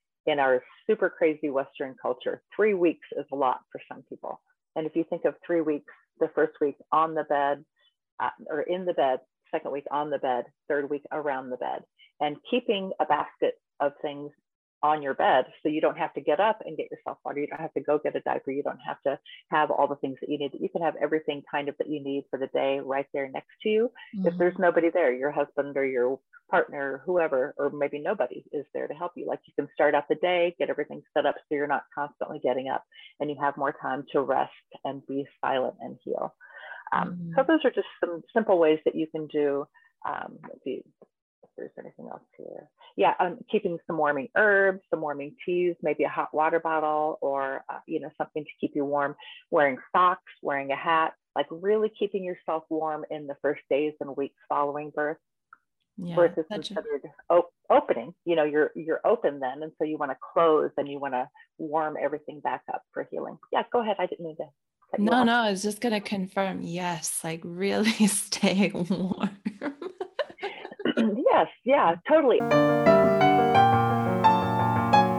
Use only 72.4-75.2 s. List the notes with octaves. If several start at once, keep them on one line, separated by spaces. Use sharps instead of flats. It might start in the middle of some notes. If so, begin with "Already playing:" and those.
Already playing: D3 A#3
D3 D5
A#3
G3 E5
G3
D3 F#5
A#3
A#2 G5
A#2
A#3
F#3
F#3 A5
A#2
A#2
A#2
F#3 G#5